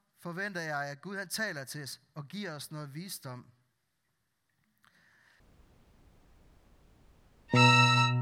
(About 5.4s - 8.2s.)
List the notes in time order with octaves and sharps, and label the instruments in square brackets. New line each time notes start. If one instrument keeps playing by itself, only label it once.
[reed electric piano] B2 [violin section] A#5 E6